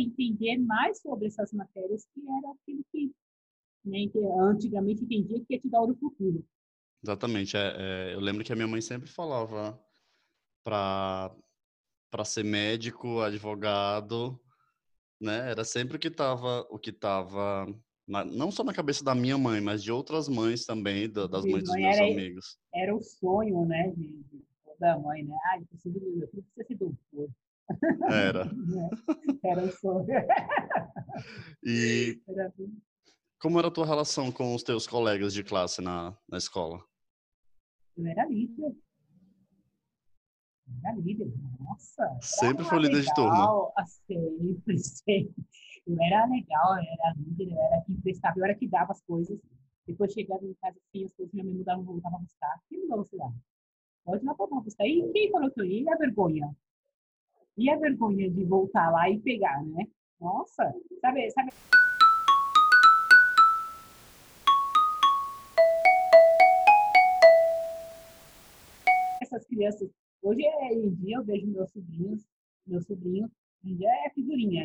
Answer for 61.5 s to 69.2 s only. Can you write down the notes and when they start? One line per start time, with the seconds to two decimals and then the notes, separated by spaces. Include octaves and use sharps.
61.73 F#6
62.01 E6
62.28 C#6
62.55 D#6
62.72 F#6
62.83 E6
63.11 F#6
63.38 E6
64.47 C#6
64.75 D#6
65.03 C#6
65.58 E5
65.85 F#5
66.13 E5
66.40 F#5
66.67 G#5
66.95 F#5
67.22 E5
68.87 F#5